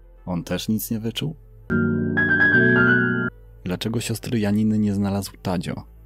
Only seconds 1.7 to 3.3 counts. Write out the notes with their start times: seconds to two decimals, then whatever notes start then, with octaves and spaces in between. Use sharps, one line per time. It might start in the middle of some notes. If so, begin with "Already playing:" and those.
Already playing: G2 D#3 F#3 A#3 F6 G6
2.17 G#6
2.29 G6
2.40 G#6
2.52 B2 F#3 A3 G6
2.76 F6
2.87 F#6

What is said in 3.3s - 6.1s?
Dlaczego siostry Janiny nie znalazł Tadzio,